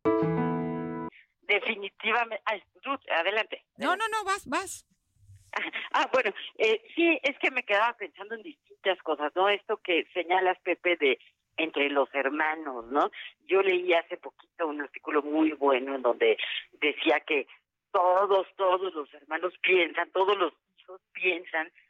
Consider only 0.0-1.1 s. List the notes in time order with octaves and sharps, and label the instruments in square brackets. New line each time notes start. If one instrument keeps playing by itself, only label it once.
[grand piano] E4 [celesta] A4
[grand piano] E3
B3